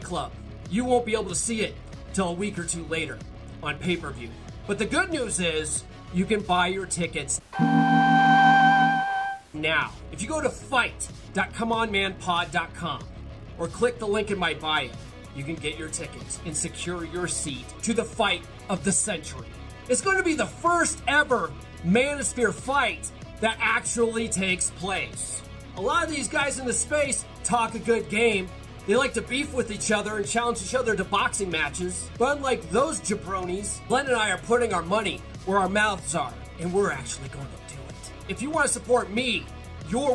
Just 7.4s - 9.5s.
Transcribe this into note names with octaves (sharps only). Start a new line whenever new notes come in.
E3 A#3 C#4 G5